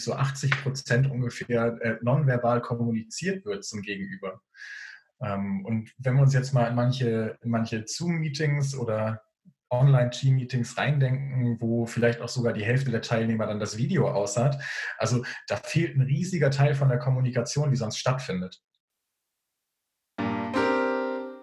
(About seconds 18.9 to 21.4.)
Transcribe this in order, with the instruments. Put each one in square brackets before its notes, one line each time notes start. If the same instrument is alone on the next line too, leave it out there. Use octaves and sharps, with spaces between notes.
[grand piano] G2 A#2
C4 D4 G4 A#4